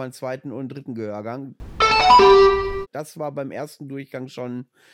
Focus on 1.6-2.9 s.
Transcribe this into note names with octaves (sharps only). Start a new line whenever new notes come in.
A4
A5
F#5
B5
G4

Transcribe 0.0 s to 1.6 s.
einen zweiten und einen dritten Gehörgang.